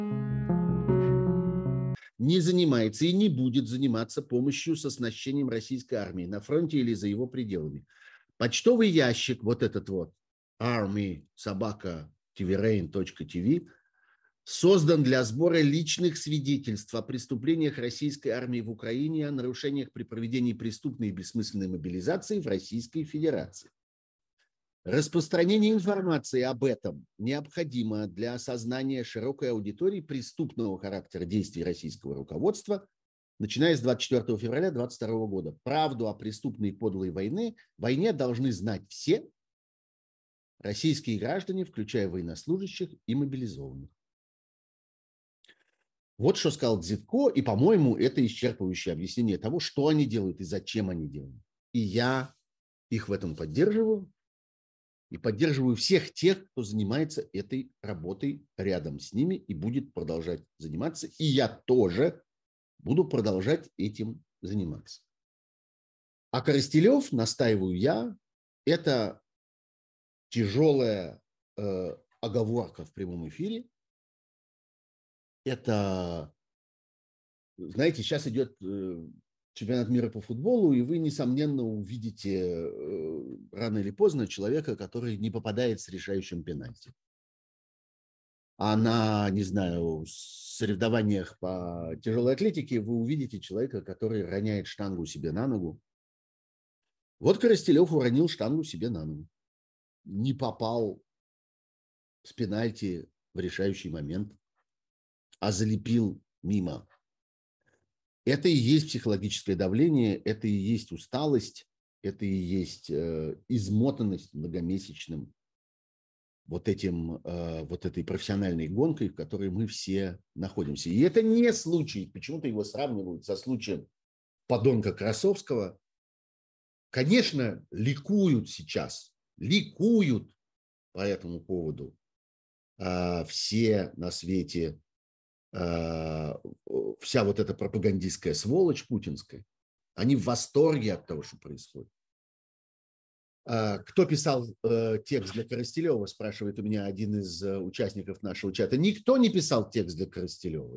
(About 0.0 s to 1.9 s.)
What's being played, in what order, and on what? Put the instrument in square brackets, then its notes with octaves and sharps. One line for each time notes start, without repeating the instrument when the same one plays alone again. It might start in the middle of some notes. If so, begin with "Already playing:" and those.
Already playing: [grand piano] G#3
[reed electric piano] C3
C2
F3
C2
[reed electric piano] C3 [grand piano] F#3
[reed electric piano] C2
F3
C2
C3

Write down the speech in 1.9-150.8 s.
не занимается и не будет заниматься помощью с оснащением российской армии на фронте или за его пределами. Почтовый ящик, вот этот вот, army собака tvrain.tv, создан для сбора личных свидетельств о преступлениях российской армии в Украине о нарушениях при проведении преступной и бессмысленной мобилизации в Российской Федерации. Распространение информации об этом необходимо для осознания широкой аудитории преступного характера действий российского руководства, начиная с 24 февраля 2022 года. Правду о преступной и подлой войне, войне должны знать все российские граждане, включая военнослужащих и мобилизованных. Вот что сказал Дзитко, и, по-моему, это исчерпывающее объяснение того, что они делают и зачем они делают. И я их в этом поддерживаю, и поддерживаю всех тех, кто занимается этой работой рядом с ними и будет продолжать заниматься. И я тоже буду продолжать этим заниматься. А Коростелев, настаиваю я, это тяжелая э, оговорка в прямом эфире. Это, знаете, сейчас идет э, чемпионат мира по футболу, и вы, несомненно, увидите э, рано или поздно человека, который не попадает с решающим пенальти. А на, не знаю, соревнованиях по тяжелой атлетике вы увидите человека, который роняет штангу себе на ногу. Вот Коростелев уронил штангу себе на ногу. Не попал с пенальти в решающий момент, а залепил мимо. Это и есть психологическое давление, это и есть усталость, это и есть э, измотанность многомесячным вот, этим, э, вот этой профессиональной гонкой, в которой мы все находимся. И это не случай, почему-то его сравнивают со случаем подонка Красовского. Конечно, ликуют сейчас, ликуют по этому поводу э, все на свете вся вот эта пропагандистская сволочь путинская, они в восторге от того, что происходит. А, кто писал э, текст для Коростелева, спрашивает у меня один из э, участников нашего чата. Никто не писал текст для Коростелева.